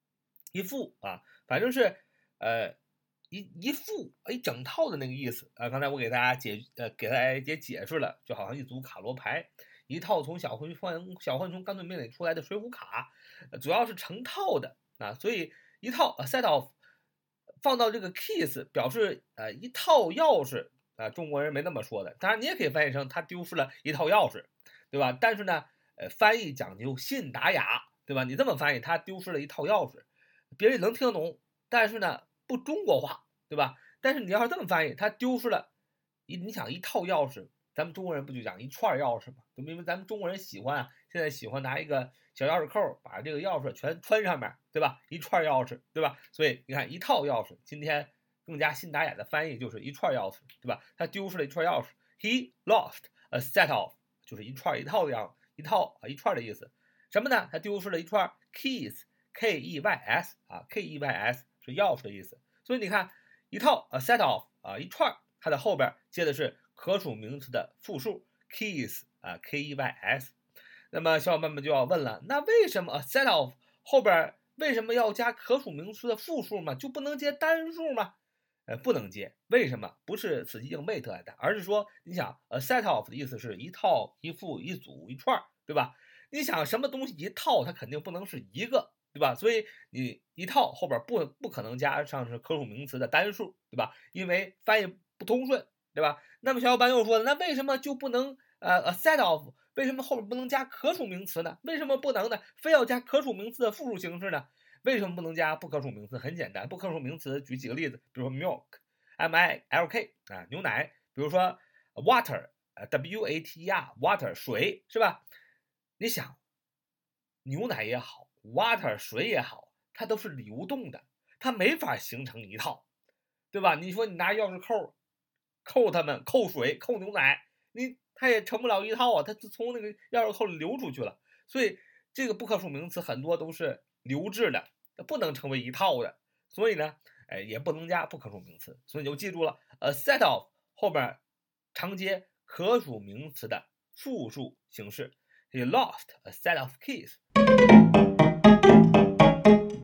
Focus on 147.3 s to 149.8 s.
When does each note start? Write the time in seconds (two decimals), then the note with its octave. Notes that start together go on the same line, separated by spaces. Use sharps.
147.36 C#5
147.47 C5
147.58 B4
147.69 A1 A#4
147.95 G2
148.19 D#3
148.45 G#3 G#4
148.63 G4
148.70 A1
148.95 G2
149.20 D#3 C#4
149.45 G#3